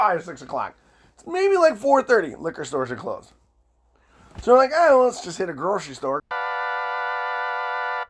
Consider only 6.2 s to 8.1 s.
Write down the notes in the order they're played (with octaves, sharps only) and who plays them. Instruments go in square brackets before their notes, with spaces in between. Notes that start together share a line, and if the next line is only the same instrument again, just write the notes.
[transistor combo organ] B4 D5 F5 F#5 A5 B5